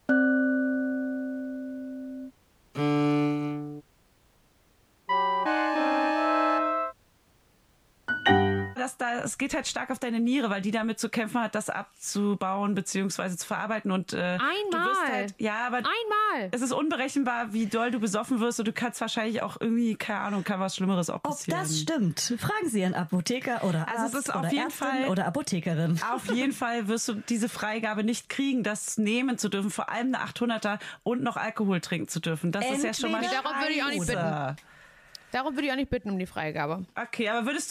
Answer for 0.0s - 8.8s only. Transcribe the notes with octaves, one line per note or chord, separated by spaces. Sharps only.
C4 D5 F#6
D3
F#3 G4 B5
D#4 D5 F#5 G#5 A5 C6
C4 C#4 D#4
C5 E5
F#6
G2 G4 F#5 G5 A#6 F#7